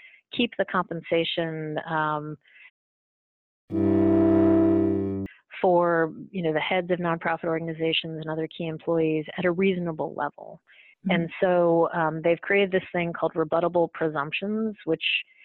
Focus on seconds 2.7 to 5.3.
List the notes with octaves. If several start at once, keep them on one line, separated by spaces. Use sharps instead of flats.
G2 E4